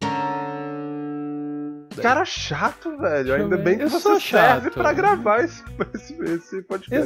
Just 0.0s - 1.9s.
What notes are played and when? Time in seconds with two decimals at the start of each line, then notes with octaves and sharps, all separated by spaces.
0.02 D3 C#4 A#4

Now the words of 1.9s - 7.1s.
daí. Cara chato, velho. Ainda bem que Eu você sou serve chato. pra gravar esse, esse, esse podcast.